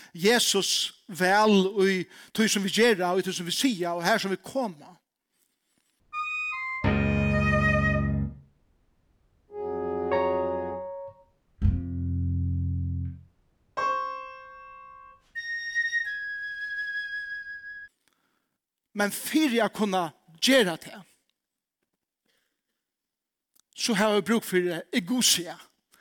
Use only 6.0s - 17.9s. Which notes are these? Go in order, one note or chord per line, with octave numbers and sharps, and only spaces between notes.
D#6
C6
C#2 F#2 A#2 D#5
F2 F#3 G#4
C#5 A#5
F2 C3
C5 C#6
A#6
G#6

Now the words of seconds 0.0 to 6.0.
Jesus vel og i tog som vi gjør og i tog som vi sier og her som vi kommer.